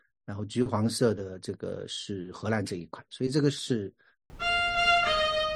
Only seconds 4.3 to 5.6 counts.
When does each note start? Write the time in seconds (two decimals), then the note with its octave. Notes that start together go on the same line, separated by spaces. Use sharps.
4.41 F5
4.77 F5
5.06 D#5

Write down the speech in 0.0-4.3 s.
然后橘黄色的这个是荷兰这一块，所以这个是